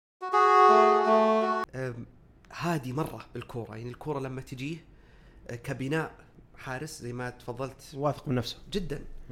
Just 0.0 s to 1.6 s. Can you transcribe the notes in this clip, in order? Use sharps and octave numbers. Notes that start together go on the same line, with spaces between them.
F#4
F#4 G#4
A3
A3
F#4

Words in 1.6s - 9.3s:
هادي مرة بالكورة يعني الكورة لما تجيه آه، كبناء حارس زي ما تفضلت واثق من نفسه جدا.